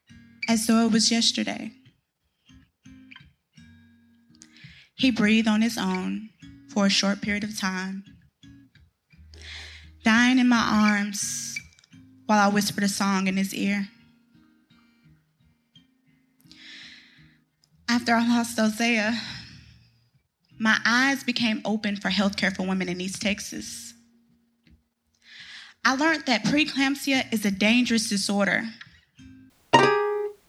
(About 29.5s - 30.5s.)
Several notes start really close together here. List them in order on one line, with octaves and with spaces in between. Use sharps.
A#5 G4 G#4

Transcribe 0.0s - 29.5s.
as though it was yesterday. He breathed on his own for a short period of time, dying in my arms while I whispered a song in his ear. After I lost Osea, my eyes became open for healthcare for women in East Texas. I learned that preeclampsia is a dangerous disorder